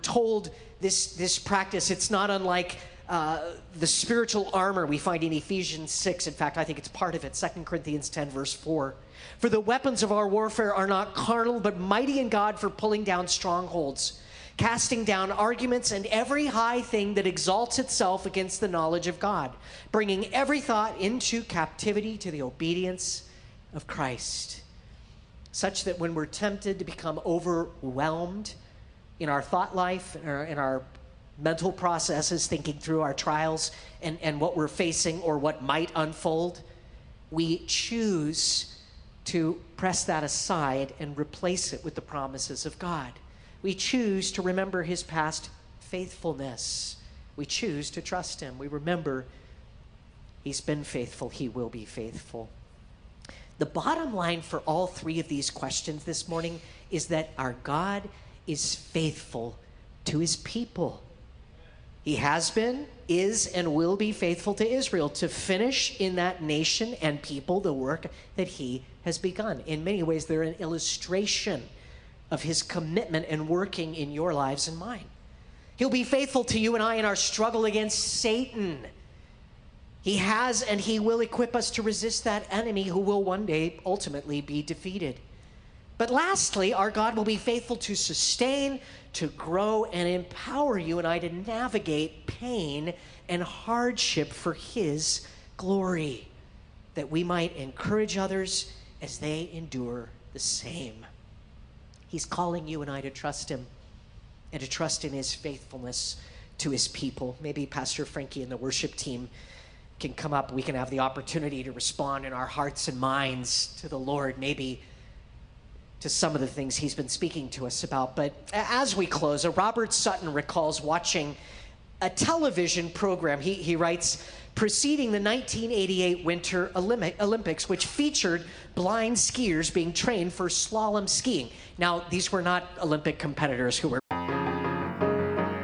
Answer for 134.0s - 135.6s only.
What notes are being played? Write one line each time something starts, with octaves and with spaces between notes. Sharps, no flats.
F2
C#3 F3
F2
C#3 F3
F#1
F#2 C#3 G#3 D#4
F#1
F#2 C#3 G#3 D#4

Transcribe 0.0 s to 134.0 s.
told this, this practice, it's not unlike uh, the spiritual armor we find in Ephesians 6. In fact, I think it's part of it, 2 Corinthians 10, verse 4. For the weapons of our warfare are not carnal, but mighty in God for pulling down strongholds casting down arguments and every high thing that exalts itself against the knowledge of God, bringing every thought into captivity to the obedience of Christ, such that when we're tempted to become overwhelmed in our thought life, our, in our mental processes, thinking through our trials and, and what we're facing or what might unfold, we choose to press that aside and replace it with the promises of God. We choose to remember his past faithfulness. We choose to trust him. We remember he's been faithful, he will be faithful. The bottom line for all three of these questions this morning is that our God is faithful to his people. He has been, is, and will be faithful to Israel to finish in that nation and people the work that he has begun. In many ways, they're an illustration of his commitment and working in your lives and mine. He'll be faithful to you and I in our struggle against Satan. He has and He will equip us to resist that enemy who will one day ultimately be defeated. But lastly, our God will be faithful to sustain, to grow, and empower you and I to navigate pain and hardship for His glory, that we might encourage others as they endure the same. He's calling you and I to trust Him and to trust in His faithfulness to His people. Maybe Pastor Frankie and the worship team can come up, we can have the opportunity to respond in our hearts and minds to the Lord, maybe to some of the things he's been speaking to us about. But as we close, Robert Sutton recalls watching a television program. He, he writes, preceding the 1988 Winter Olympics, which featured blind skiers being trained for slalom skiing. Now, these were not Olympic competitors who were